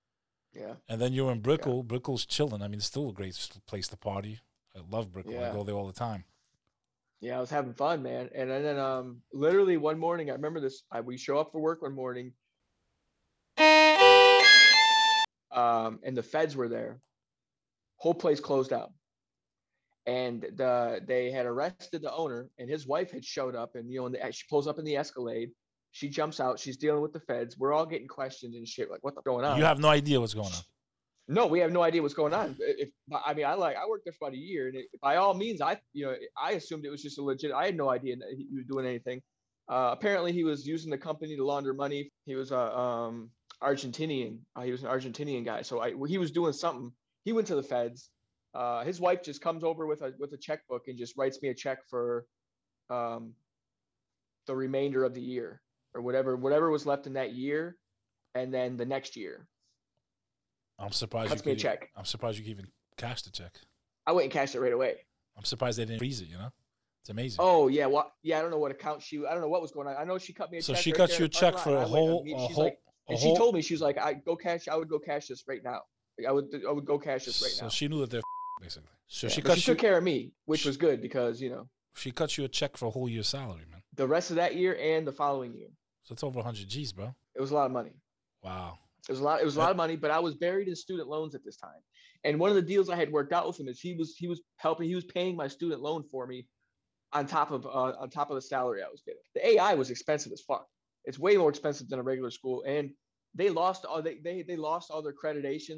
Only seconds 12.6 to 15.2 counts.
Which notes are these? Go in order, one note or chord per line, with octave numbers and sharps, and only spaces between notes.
D#4
G4 B4
G#6 C7
A5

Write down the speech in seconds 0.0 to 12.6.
Yeah. And then you're in Brickell. Brickell's chilling. I mean, it's still a great place to party. I love Brickell. I go there all the time. Yeah, I was having fun, man. And, then um, literally one morning, I remember this. I, we show up for work one morning,